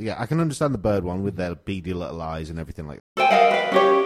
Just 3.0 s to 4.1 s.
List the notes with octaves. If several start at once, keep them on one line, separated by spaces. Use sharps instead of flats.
A4 C5 G5 G#5
A#4 D#5 F5 F#5
B4 F5
C#4 G4 C#5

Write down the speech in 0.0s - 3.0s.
Yeah, I can understand the bird one with their beady little eyes and everything like